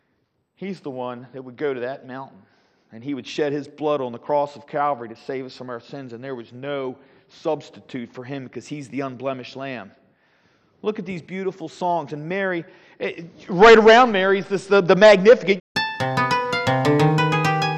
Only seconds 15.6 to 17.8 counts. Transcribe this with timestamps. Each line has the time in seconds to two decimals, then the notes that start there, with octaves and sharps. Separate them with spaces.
15.76 A5
16.00 C3
16.17 B3
16.31 B4
16.53 F5
16.67 C3
16.85 D3
16.99 D#3
17.18 B4
17.32 G#4
17.45 G4
17.62 G#5